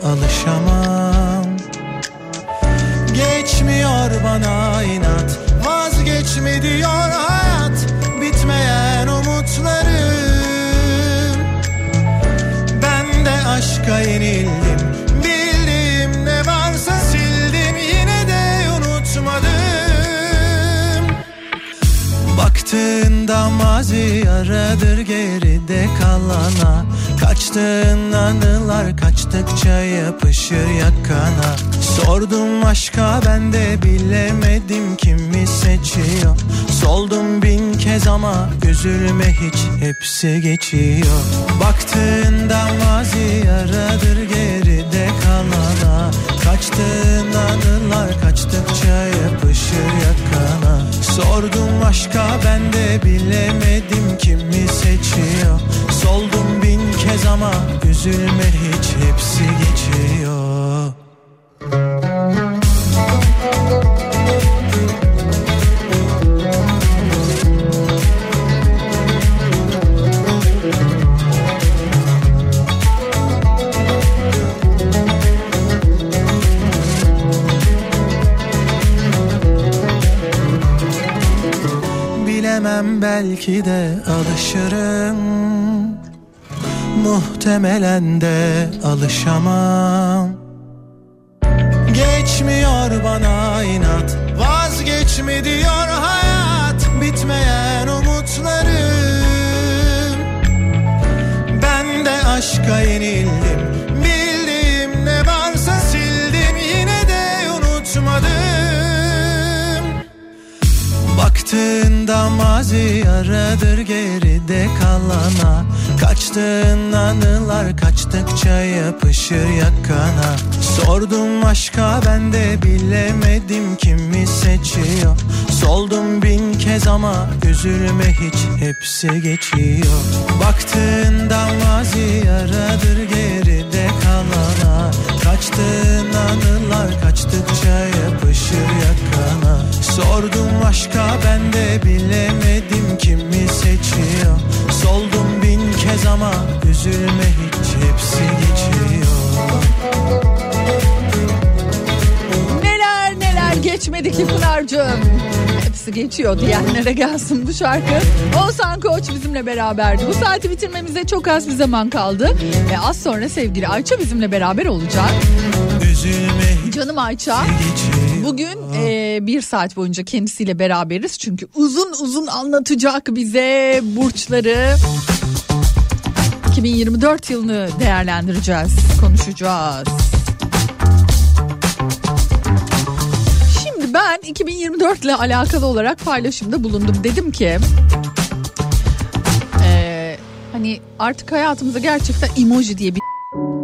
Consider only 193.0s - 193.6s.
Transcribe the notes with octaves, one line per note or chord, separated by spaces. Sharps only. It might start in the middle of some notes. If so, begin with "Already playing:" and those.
Already playing: B5
D3 F#3 C#4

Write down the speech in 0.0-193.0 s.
alışamam. Geçmiyor bana inat Vazgeçme diyor hayat Bitmeyen umutlarım ben de aşka yenildim Baktığında mazi aradır geride kalana. Kaçtığın anılar kaçtıkça yapışır yakana. Sordum aşka ben de bilemedim kimi seçiyor. Soldum bin kez ama üzülme hiç hepsi geçiyor. Baktığında mazi aradır geride kalana Kaçtığın anılar kaçtıkça yapışır yakana. Sordum aşka ben de bilemedim kimi seçiyor. Soldum bin kez ama üzülme hiç hepsi geçiyor belki de alışırım. Muhtemelen de alışamam. Geçmiyor bana inat Vazgeçme diyor hayat. Bitmeyen umutlarım. Ben de aşka yenildim Baktığında mazi aradır geride kalana. Kaçtığın anılar kaçtıkça yapışır yakana. Sordum aşka ben de bilemedim kimi seçiyor. Soldum bin kez ama üzülme hiç hepsi geçiyor. Baktığında mazi yaradır geride kalana Kaçtığın anılar kaçtıkça yapışır yakana. Sordum aşka ben de bilemedim kimi seçiyor. Soldum bin kez ama üzülme hiç hepsi geçiyor geçmedi ki Pınar'cığım. Hepsi geçiyor diyenlere gelsin bu şarkı. Oğuzhan Koç bizimle beraberdi. Bu saati bitirmemize çok az bir zaman kaldı. Ve az sonra sevgili Ayça bizimle beraber olacak. Canım Ayça. Bugün e, bir saat boyunca kendisiyle beraberiz. Çünkü uzun uzun anlatacak bize burçları. 2024 yılını değerlendireceğiz, konuşacağız. Ben 2024 ile alakalı olarak paylaşımda bulundum. Dedim ki e, hani artık hayatımızda gerçekten emoji diye bir